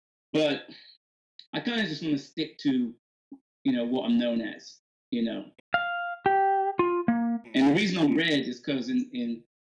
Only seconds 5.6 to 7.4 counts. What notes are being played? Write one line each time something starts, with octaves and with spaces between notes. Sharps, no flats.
F5
G4
F4
A#3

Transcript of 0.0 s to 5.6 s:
but I kind of just want to stick to, you know, what I'm known as, you know.